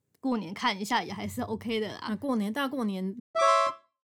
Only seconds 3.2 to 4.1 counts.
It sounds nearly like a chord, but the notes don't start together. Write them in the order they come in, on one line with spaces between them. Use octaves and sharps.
E5 D6 C#5 E6 C6